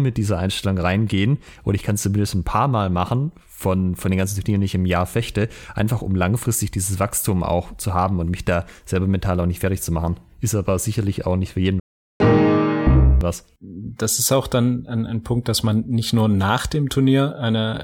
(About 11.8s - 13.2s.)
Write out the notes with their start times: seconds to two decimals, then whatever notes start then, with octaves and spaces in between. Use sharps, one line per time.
12.20 A#2 D#3 G#3
12.87 C2